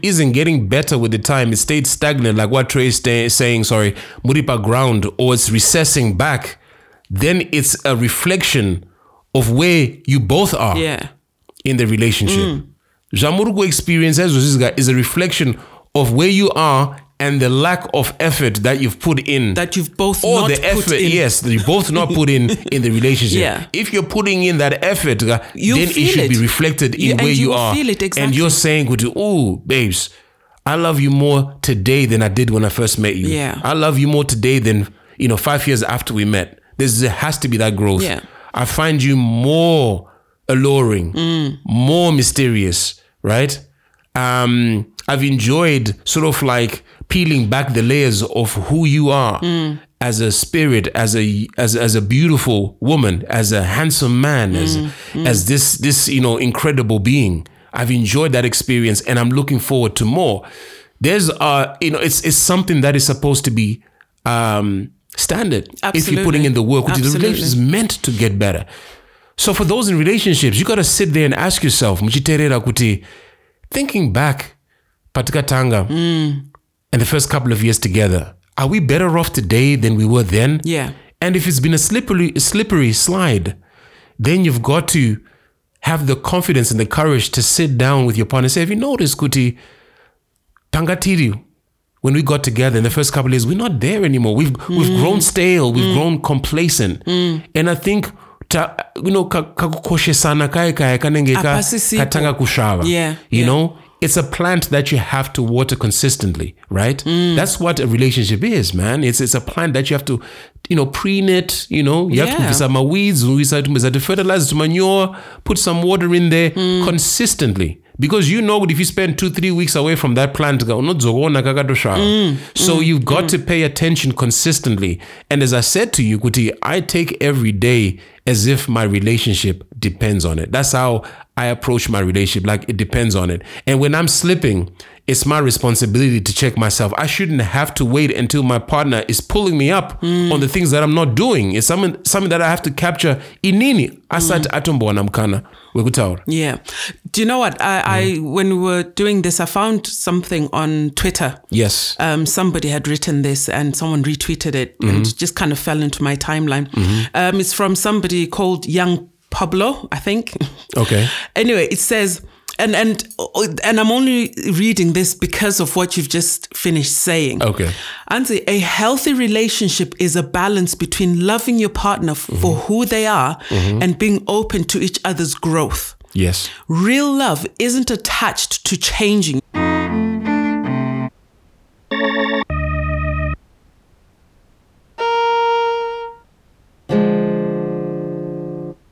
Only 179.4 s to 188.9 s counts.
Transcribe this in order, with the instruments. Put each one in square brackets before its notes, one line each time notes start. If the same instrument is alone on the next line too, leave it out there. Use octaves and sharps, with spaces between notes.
[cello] F2 D#4
A3
A3 D4
C3 A3
[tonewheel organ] A3 C#4 C#5 A#5 A6
D2 D#5
[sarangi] A#4
[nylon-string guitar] D3 F3 G#3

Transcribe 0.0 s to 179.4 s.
isn't getting better with the time, it stayed stagnant, like what Trey is stay- saying, sorry, Muripa ground, or it's recessing back, then it's a reflection of where you both are yeah in the relationship. Mm. Jamurugo experience as Zizga is a reflection of where you are and the lack of effort that you've put in that you've both or not the put effort in. yes that you both not put in in the relationship Yeah. if you're putting in that effort uh, You'll then it should be reflected in You- where you you are feel it, and you're saying with oh babes i love you more today than i did when i first met you Yeah. i love you more today than you know five years after we met there's, there has to be that growth Yeah. i find you more alluring Mm. more mysterious right um i've enjoyed sort of like peeling back the layers of who you are Mm. as a spirit as a as, as a beautiful woman as a handsome man as Mm. as this this you know incredible being i've enjoyed that experience and i'm looking forward to more there's uh you know it's it's something that is supposed to be um standard if you're putting in the work which is the Absolutely. relationship is meant to get better so for those in relationships, you gotta sit there and ask yourself, muchiterera kuti, thinking back, patika tanga, Mm. and the first couple of years together, are we better off today than we were then? Yeah. And if it's been a slippery, slippery slide, then you've got to have the confidence and the courage to sit down with your partner and say, have you noticed, Kuti, Tangatiri, when we got together in the first couple of years, we're not there anymore. We've we've Mm. grown stale, we've grown complacent. And I think ta, you know ka- kakukoshesana kaya kaya kanenge ka- katanga kushava. Yeah, You yeah. know, it's a plant that you have to water consistently, right? Mm. That's what a relationship is, man. It's it's a plant that you have to, you know, preen it, you know, you have to Yeah. put some weeds, we start to fertilize, to manure, put some water in there Mm. consistently. Because you know if you spend two, three weeks away from that plant, kakatosvava. Mm. so you've got to pay attention consistently. And as I said to you, Kuti, I take every day as if my relationship depends on it. That's how I approach my relationship. Like it depends on it. And when I'm slipping, it's my responsibility to check myself. I shouldn't have to wait until my partner is pulling me up Mm. on the things that I'm not doing. It's something something that I have to capture inini asati Mm. atombona mkana wekutaura. Yeah. Do you know what? I, I when we were doing this, I found something on Twitter. Yes. Um, somebody had written this and someone retweeted it Mm-hmm. and it just kind of fell into my timeline. Um, it's from somebody called Young Pablo, I think. Okay. anyway, it says, and and and I'm only reading this because of what you've just finished saying. Okay. Anzi, a healthy relationship is a balance between loving your partner f- for Mm-hmm. who they are and being open to each other's growth. Yes. Real love isn't attached to changing